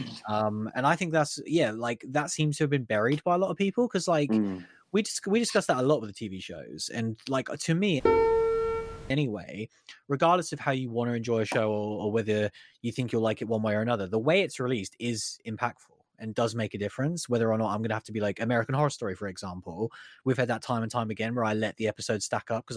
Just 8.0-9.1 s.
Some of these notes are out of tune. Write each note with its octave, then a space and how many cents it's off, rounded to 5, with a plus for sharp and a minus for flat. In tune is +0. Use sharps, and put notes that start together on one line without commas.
A4 +45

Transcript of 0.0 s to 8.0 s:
Um, and I think that's yeah, like that seems to have been buried by a lot of people because like. Mm. We just we discussed that a lot with the TV shows, and like to me